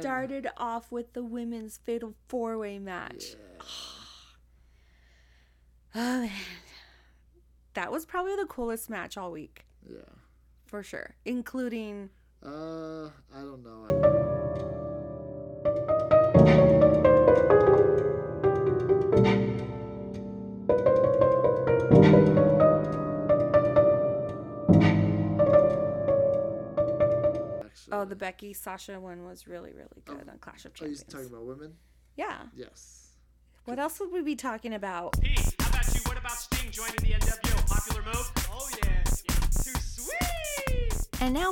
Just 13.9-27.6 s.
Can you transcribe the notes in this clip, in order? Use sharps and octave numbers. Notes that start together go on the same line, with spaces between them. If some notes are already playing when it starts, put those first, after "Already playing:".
Already playing: D#2 D3 G3 C#5
D5
D5
D#5
D#5
D#2 D#3 F#3 A3 C#5
C#5
D5
C5
B4
G#4
G4
G#4
G4
F#4
G4
C2 A#2 G3 A4
B4
C5
C#5
C5
B4
A#4
G#1 G2 D#3 G3 A#4
B4
C#5
D#5
D5
D5
D5
G#1 G#2 E3
D5
C#5
D5
C#5
D5
D5
D5